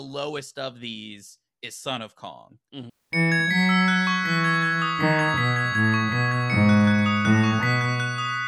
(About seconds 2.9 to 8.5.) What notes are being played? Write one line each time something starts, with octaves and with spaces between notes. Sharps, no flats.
E3 C#7
G#6
F#3 B6
E6
F#6
C#6
E3 B6
G#6
G#6
D#6
D#3 B6
G#6
B2 B6
G#6
A2 G#6
C#6
B2 B6
G#6
G#2 C#7
F#6
F#6
D#6
A2 F#6
C#6
B2 B6
F#6
F#6
D#6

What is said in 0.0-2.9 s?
lowest of these is Son of Kong mm-hmm.